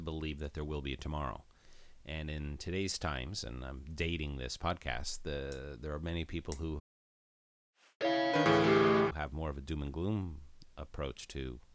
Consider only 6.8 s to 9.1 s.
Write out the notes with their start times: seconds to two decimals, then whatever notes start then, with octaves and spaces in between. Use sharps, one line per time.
8.02 E4 C#5 F5
8.34 D#3 D4 B4
8.46 D2 A2 E3 G#4
8.65 A3 G4 G#4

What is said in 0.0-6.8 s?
believe that there will be a tomorrow. And in today's times, and I'm dating this podcast, the there are many people who